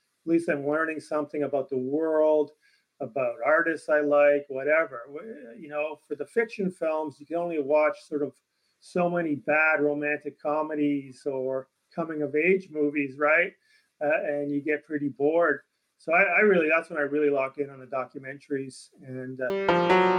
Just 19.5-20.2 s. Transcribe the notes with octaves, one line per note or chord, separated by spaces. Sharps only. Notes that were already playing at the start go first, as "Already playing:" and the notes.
Already playing: G3
F3
F#3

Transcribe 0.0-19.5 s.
least I'm learning something about the world, about artists I like, whatever. You know, for the fiction films, you can only watch sort of so many bad romantic comedies or coming of age movies, right? Uh, and you get pretty bored. So I, I, really, that's when I really locked in on the documentaries and uh,